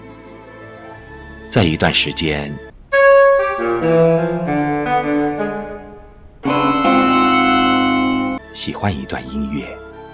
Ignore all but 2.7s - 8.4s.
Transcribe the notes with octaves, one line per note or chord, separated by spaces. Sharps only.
C#5
G4
A#2
E3
F3
D3
B3
D3
G#3
C#3 D4 B4 F#5 C6 E6
G#2 C4 F4